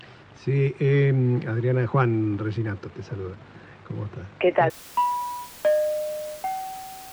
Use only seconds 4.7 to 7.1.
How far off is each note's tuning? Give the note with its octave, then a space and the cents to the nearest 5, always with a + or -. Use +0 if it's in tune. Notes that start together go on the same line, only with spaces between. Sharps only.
B5 -15
D#5 -40
F#5 +45